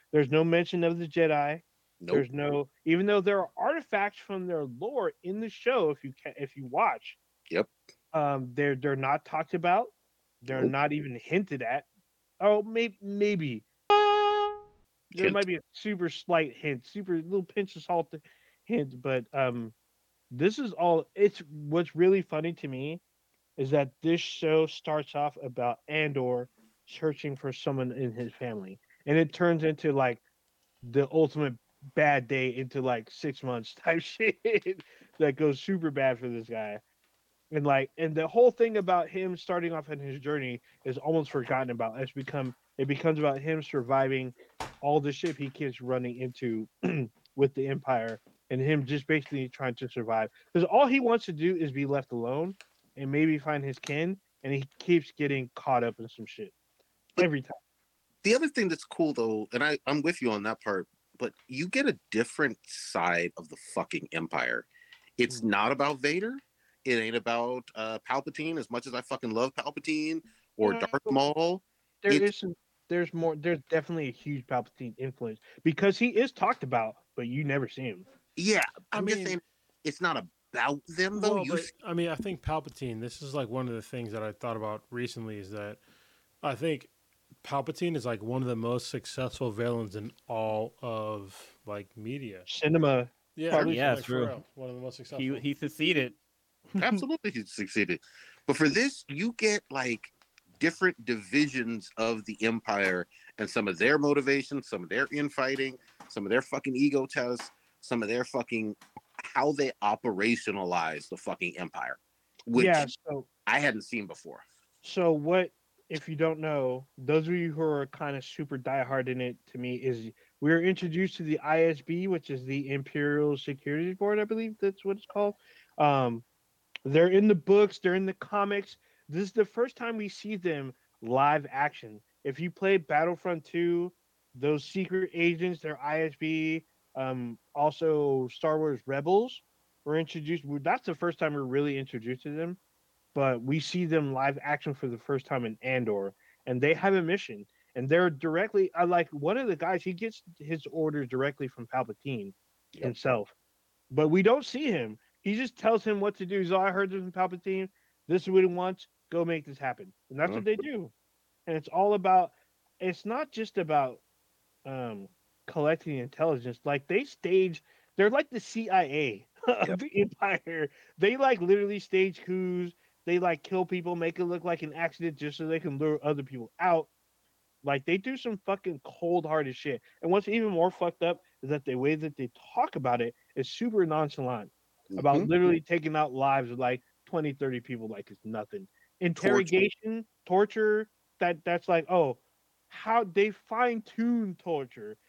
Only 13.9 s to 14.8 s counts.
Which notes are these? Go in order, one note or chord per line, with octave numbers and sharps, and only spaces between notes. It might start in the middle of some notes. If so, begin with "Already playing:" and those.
Already playing: G#4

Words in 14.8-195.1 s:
there Hint. might be a super slight hint, super little pinch of salt hint, but um, this is all. It's what's really funny to me is that this show starts off about Andor searching for someone in his family, and it turns into like the ultimate bad day into like six months type shit that goes super bad for this guy. And like, and the whole thing about him starting off in his journey is almost forgotten about. It's become it becomes about him surviving all the shit he keeps running into with the Empire, and him just basically trying to survive. Because all he wants to do is be left alone and maybe find his kin, and he keeps getting caught up in some shit every time. the other thing that's cool though, and I, I'm with you on that part, but you get a different side of the fucking empire. It's mm. not about Vader. It ain't about uh, Palpatine as much as I fucking love Palpatine or Yeah. Darth Maul. There It- is some. There's more. There's definitely a huge Palpatine influence because he is talked about, but you never see him. Yeah, I I'm mean- just saying it's not about them though. Well, you but, I mean, I think Palpatine. This is like one of the things that I thought about recently. Is that I think Palpatine is like one of the most successful villains in all of like media. Cinema. Yeah, Probably- Yeah, like, true. One of the most successful. He he succeeded. absolutely he succeeded. But for this, you get like different divisions of the empire and some of their motivations, some of their infighting, some of their fucking ego tests, some of their fucking how they operationalize the fucking empire, which yeah. So I hadn't seen before. So what if you don't know, those of you who are kind of super diehard in it to me is we are introduced to the ISB, which is the Imperial Security Board, I believe that's what it's called. Um, they're in the books, they're in the comics. This is the first time we see them live action. If you play Battlefront 2, those secret agents, they're ISB, um, also Star Wars Rebels were introduced. That's the first time we're really introduced to them but we see them live action for the first time in Andor, and they have a mission, and they're directly. I like one of the guys. He gets his orders directly from Palpatine Yep. himself, but we don't see him. He just tells him what to do. He's, oh, I heard this from Palpatine. This is what he wants. Go make this happen, and that's what they do. And it's all about. It's not just about um, collecting intelligence. Like they stage. They're like the CIA of Yep. the Empire. They like literally stage coups they like kill people, make it look like an accident just so they can lure other people out. Like they do some fucking cold hearted shit. And what's even more fucked up is that the way that they talk about it is super nonchalant about Mhm. literally taking out lives of like 20, 30 people like it's nothing. Interrogation, torture, that that's like, oh, how they fine tune torture.